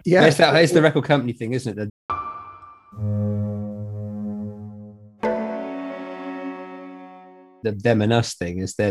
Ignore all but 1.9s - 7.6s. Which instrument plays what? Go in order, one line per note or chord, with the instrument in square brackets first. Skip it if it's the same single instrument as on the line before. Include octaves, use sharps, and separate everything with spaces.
[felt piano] D6
[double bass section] G#2
G#2
[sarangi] F#3 [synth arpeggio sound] A3 B4 [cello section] C#4 [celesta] F#4 D5 E5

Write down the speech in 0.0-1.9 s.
Yeah, it's, that, it's the record company thing, isn't it?